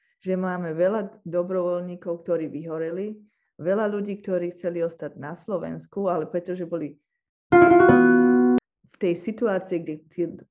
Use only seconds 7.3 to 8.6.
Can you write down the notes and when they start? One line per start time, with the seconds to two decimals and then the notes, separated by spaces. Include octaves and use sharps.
7.52 F4
7.61 E4
7.70 F4
7.79 F#4
7.88 B3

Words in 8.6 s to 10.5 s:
v tej situácii, kde tí